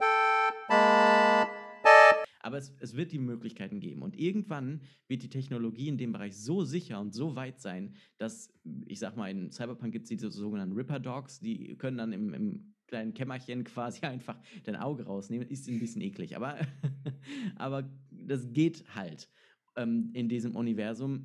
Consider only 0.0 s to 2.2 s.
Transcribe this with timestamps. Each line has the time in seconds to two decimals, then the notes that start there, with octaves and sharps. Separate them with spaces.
0.01 A4 G5
0.70 G#3 A#3 A5 B5
1.85 A4 D5 D#5 G#5 A5